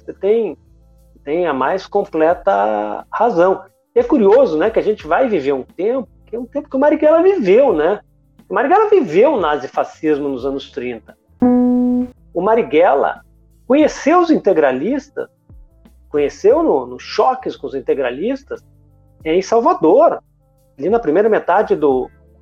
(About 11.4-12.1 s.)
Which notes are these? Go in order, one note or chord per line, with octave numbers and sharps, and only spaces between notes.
B3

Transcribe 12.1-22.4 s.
O Marighella conheceu os integralistas, conheceu nos no choques com os integralistas em Salvador, ali na primeira metade do,